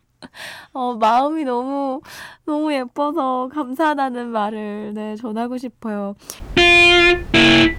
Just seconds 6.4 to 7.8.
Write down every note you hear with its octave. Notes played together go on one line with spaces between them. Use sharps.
F4
A#3 E4